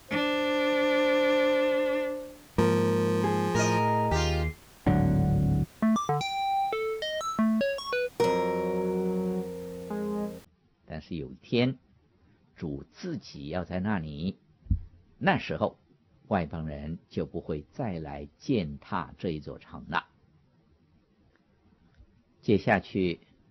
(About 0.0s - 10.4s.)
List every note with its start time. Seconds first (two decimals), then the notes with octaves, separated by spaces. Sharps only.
0.11 D4 C5
2.58 G#2 F3 A#3 A#4
3.24 G#4
3.55 A2 A#4 D#5
4.11 D#2 F4 G4
4.86 D1 G#1 D3 F#3
5.82 A3
5.96 D6
6.09 D3
6.21 G5
6.73 A4
7.02 D#5
7.21 E6
7.39 A3
7.61 C#5
7.78 C#6
7.93 B4
8.20 F2 F#3 A#4
9.90 G#3